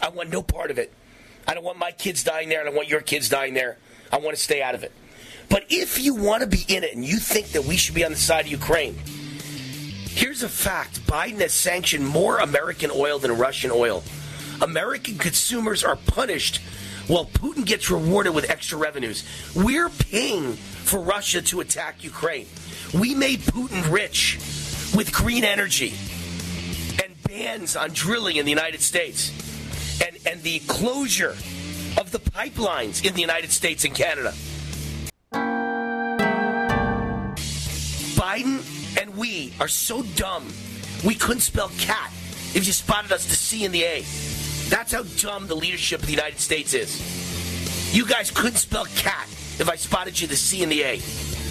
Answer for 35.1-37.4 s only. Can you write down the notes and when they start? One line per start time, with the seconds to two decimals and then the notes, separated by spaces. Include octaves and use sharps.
35.34 A#3 C#4 E4 G5
36.19 F#3 G#3 E5
36.69 G1 C2 B2 A3 D5